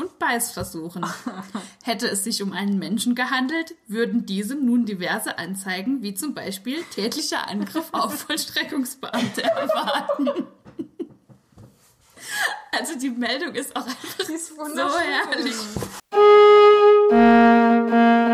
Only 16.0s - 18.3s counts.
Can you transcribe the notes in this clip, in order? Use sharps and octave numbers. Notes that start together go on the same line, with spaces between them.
G#4
A#3
A#3